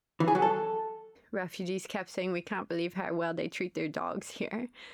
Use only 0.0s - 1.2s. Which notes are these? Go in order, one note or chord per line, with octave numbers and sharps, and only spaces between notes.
E3
G#4
F#3
A4